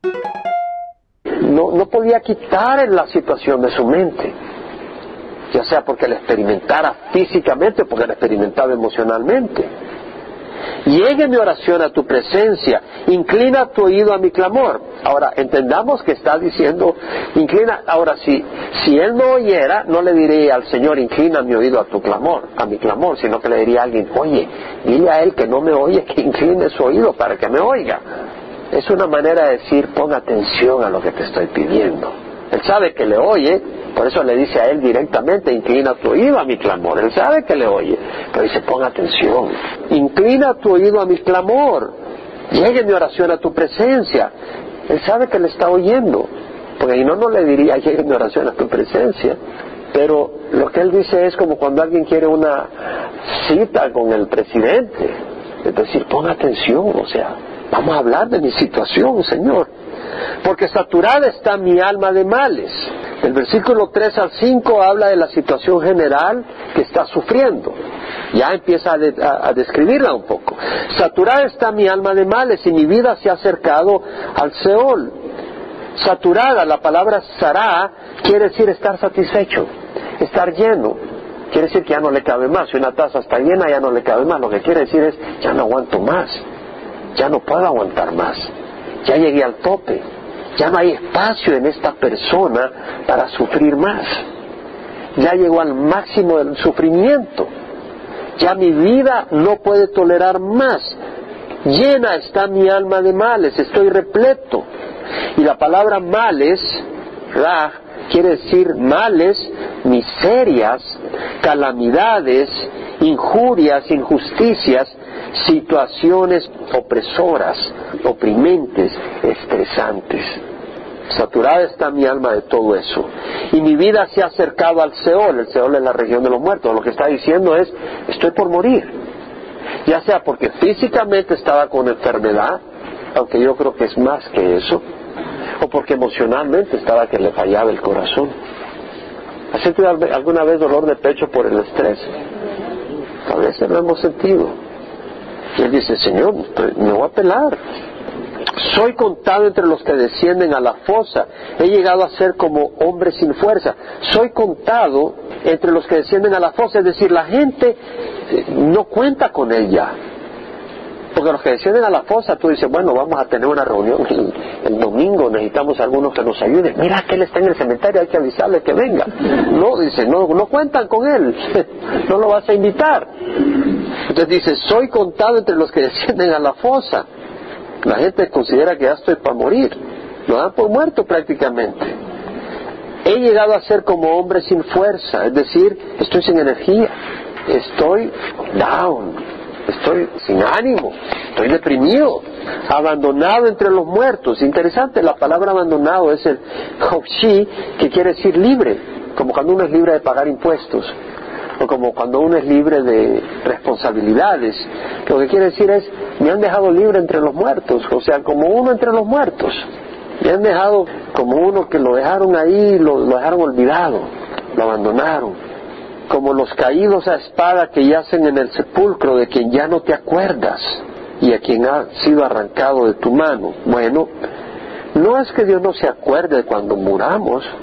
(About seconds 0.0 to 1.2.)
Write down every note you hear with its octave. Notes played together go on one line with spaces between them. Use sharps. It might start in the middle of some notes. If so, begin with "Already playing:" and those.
F#4
B4
G#5
G#5
F5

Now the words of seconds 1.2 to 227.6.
no, no podía quitar la situación de su mente. ya sea porque la experimentara físicamente o porque la experimentaba emocionalmente. Llegue mi oración a tu presencia, inclina tu oído a mi clamor. Ahora, entendamos que está diciendo, inclina, ahora si, si él no oyera, no le diría al Señor, inclina mi oído a tu clamor, a mi clamor, sino que le diría a alguien, oye, dile a él que no me oye, que incline su oído para que me oiga. Es una manera de decir, pon atención a lo que te estoy pidiendo. Él sabe que le oye, por eso le dice a él directamente, inclina tu oído a mi clamor. Él sabe que le oye, pero dice, pon atención. Inclina tu oído a mi clamor. Llegue mi oración a tu presencia. Él sabe que le está oyendo, porque si no, no le diría, llegue mi oración a tu presencia. Pero lo que él dice es como cuando alguien quiere una cita con el presidente. Es decir, pon atención, o sea, vamos a hablar de mi situación, Señor porque saturada está mi alma de males. El versículo 3 al 5 habla de la situación general que está sufriendo. Ya empieza a, describirla un poco. Saturada está mi alma de males y mi vida se ha acercado al Seol. Saturada, la palabra sará quiere decir estar satisfecho, estar lleno. Quiere decir que ya no le cabe más. Si una taza está llena, ya no le cabe más. Lo que quiere decir es, ya no aguanto más. Ya no puedo aguantar más ya llegué al tope, ya no hay espacio en esta persona para sufrir más, ya llegó al máximo del sufrimiento, ya mi vida no puede tolerar más, llena está mi alma de males, estoy repleto. Y la palabra males, raj, quiere decir males, miserias, calamidades, injurias, injusticias, situaciones opresoras, oprimentes, estresantes. Saturada está mi alma de todo eso. Y mi vida se ha acercado al Seol. El Seol es la región de los muertos. Lo que está diciendo es, estoy por morir. Ya sea porque físicamente estaba con enfermedad, aunque yo creo que es más que eso, o porque emocionalmente estaba que le fallaba el corazón. ¿Has sentido alguna vez dolor de pecho por el estrés? A veces lo hemos sentido. Y él dice, Señor, me voy a pelar. Soy contado entre los que descienden a la fosa. He llegado a ser como hombre sin fuerza. Soy contado entre los que descienden a la fosa. Es decir, la gente eh, no cuenta con ella. Porque los que descienden a la fosa, tú dices, bueno, vamos a tener una reunión el, domingo, necesitamos algunos que nos ayuden. Mira que él está en el cementerio, hay que avisarle que venga. No, dice, no, no cuentan con él, no lo vas a invitar. Entonces dice, soy contado entre los que descienden a la fosa. La gente considera que ya estoy para morir. Lo dan por muerto prácticamente. He llegado a ser como hombre sin fuerza, es decir, estoy sin energía, estoy down, estoy sin ánimo, estoy deprimido, abandonado entre los muertos. Interesante, la palabra abandonado es el hopshi, que quiere decir libre, como cuando uno es libre de pagar impuestos, o como cuando uno es libre de responsabilidades. Lo que quiere decir es, me han dejado libre entre los muertos, o sea, como uno entre los muertos. Me han dejado como uno que lo dejaron ahí, lo, lo dejaron olvidado, lo abandonaron como los caídos a espada que yacen en el sepulcro de quien ya no te acuerdas y a quien ha sido arrancado de tu mano. Bueno, no es que Dios no se acuerde cuando muramos,